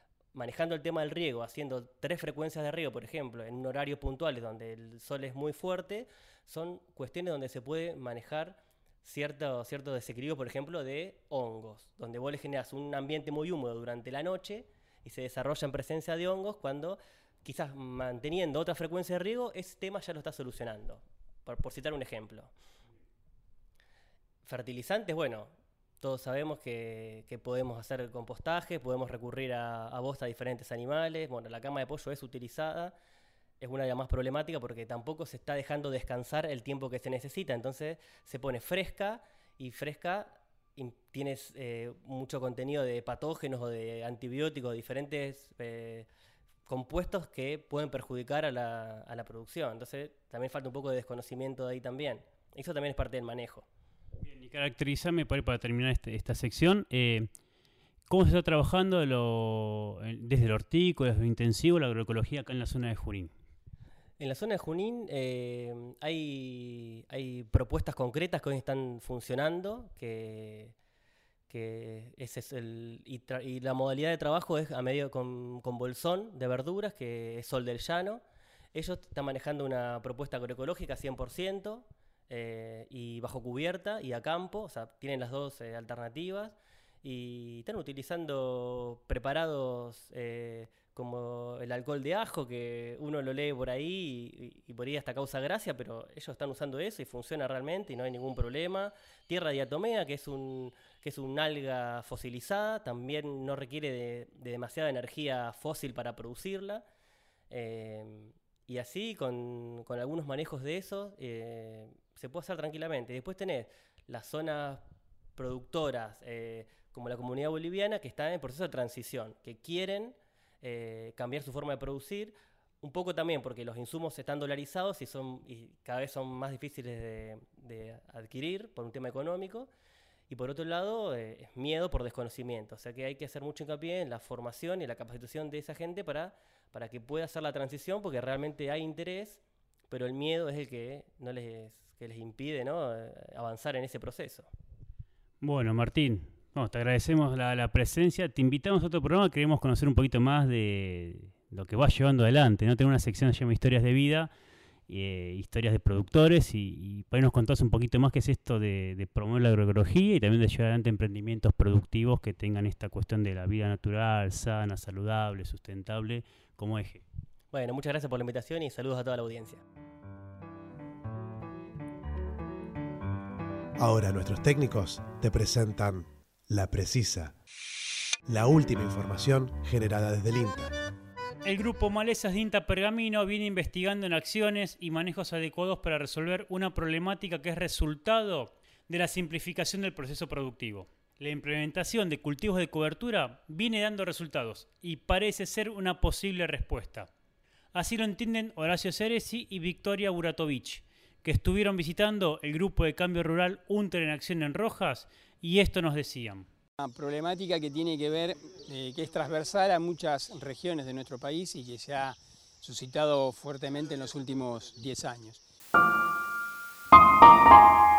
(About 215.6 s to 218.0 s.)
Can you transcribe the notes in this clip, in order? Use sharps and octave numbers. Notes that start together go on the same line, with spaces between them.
D6 F6
C6 D#6
A#5 D6
A#5
G#5 C6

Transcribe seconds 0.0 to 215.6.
manejando el tema del riego, haciendo tres frecuencias de riego, por ejemplo, en un horario puntual donde el sol es muy fuerte, son cuestiones donde se puede manejar cierto, cierto desequilibrio, por ejemplo, de hongos, donde vos le generas un ambiente muy húmedo durante la noche, y se desarrolla en presencia de hongos cuando quizás manteniendo otra frecuencia de riego, ese tema ya lo está solucionando. Por, por citar un ejemplo. Fertilizantes, bueno, todos sabemos que, podemos hacer compostaje, podemos recurrir a, a bosta de diferentes animales. Bueno, la cama de pollo es utilizada, es una de las más problemáticas porque tampoco se está dejando descansar el tiempo que se necesita. Entonces se pone fresca y fresca tienes eh, mucho contenido de patógenos o de antibióticos, diferentes eh, compuestos que pueden perjudicar a la, a la, producción. Entonces también falta un poco de desconocimiento de ahí también. Eso también es parte del manejo. Bien, y caracterizame para, para terminar este, esta sección. Eh, ¿Cómo se está trabajando lo, desde el hortícola, desde lo intensivo, la agroecología acá en la zona de Junín? En la zona de Junín eh, hay, hay, propuestas concretas que hoy están funcionando, que, que es el, y, y, la modalidad de trabajo es a medio con, con, bolsón de verduras, que es Sol del Llano. Ellos están manejando una propuesta agroecológica 100% eh, y bajo cubierta y a campo, o sea, tienen las dos eh, alternativas y están utilizando preparados eh, como el alcohol de ajo, que uno lo lee por ahí y, y, por ahí hasta causa gracia, pero ellos están usando eso y funciona realmente y no hay ningún problema. Tierra diatomea, que es un, que es un alga fosilizada, también no requiere de, de demasiada energía fósil para producirla. Eh, y así, con, con, algunos manejos de eso, eh, se puede hacer tranquilamente. Después tenés las zonas productoras, eh, como la comunidad boliviana, que están en proceso de transición, que quieren eh, cambiar su forma de producir, un poco también porque los insumos están dolarizados y, son, y cada vez son más difíciles de, adquirir por un tema económico. Y por otro lado, eh, es miedo por desconocimiento. O sea que hay que hacer mucho hincapié en la formación y la capacitación de esa gente para, para que pueda hacer la transición, porque realmente hay interés, pero el miedo es el que, no les, que les impide. Eh, avanzar en ese proceso. Bueno, Martín, no, te agradecemos la, presencia. Te invitamos a otro programa. Queremos conocer un poquito más de lo que vas llevando adelante. ¿no? Tengo una sección que se llama Historias de Vida, eh, historias de productores. Y, y para nos contás un poquito más qué es esto de, de, promover la agroecología y también de llevar adelante emprendimientos productivos que tengan esta cuestión de la vida natural, sana, saludable, sustentable como eje. Bueno, muchas gracias por la invitación y saludos a toda la audiencia. Ahora nuestros técnicos te presentan La Precisa, la última información generada desde el INTA. El grupo Malezas de INTA Pergamino viene investigando en acciones y manejos adecuados para resolver una problemática que es resultado de la simplificación del proceso productivo. La implementación de cultivos de cobertura viene dando resultados y parece ser una posible respuesta. Así lo entienden Horacio Ceresi y Victoria Buratovich, que estuvieron visitando el grupo de cambio rural Unter en Acción en Rojas y esto nos decían. Una problemática que tiene que ver, eh, que es transversal a muchas regiones de nuestro país y que se ha suscitado fuertemente en los últimos 10 años.